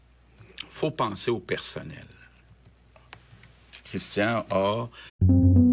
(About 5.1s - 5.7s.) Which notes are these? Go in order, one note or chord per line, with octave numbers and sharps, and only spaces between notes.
F#2
C4
F#2
B3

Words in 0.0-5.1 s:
faut penser au personnel. Christian a